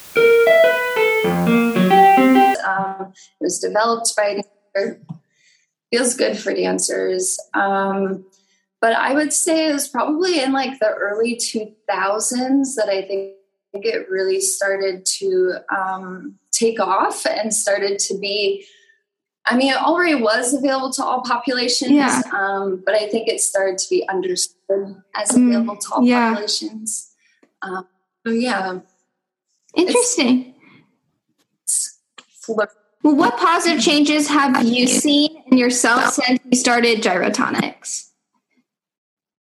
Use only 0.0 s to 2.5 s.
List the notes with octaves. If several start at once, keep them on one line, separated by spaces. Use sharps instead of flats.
A#4
E5
B4
A4
F2
A#3
F#3
G4
C4
G4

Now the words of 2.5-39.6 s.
Um, it was developed by feels good for dancers. Um, but I would say it was probably in like the early 2000s that I think it really started to um, take off and started to be I mean, it already was available to all populations, yeah. um, but I think it started to be understood as mm, available to all yeah. populations. Um, so yeah, interesting. well, what positive changes have you seen in yourself since you started gyrotonics?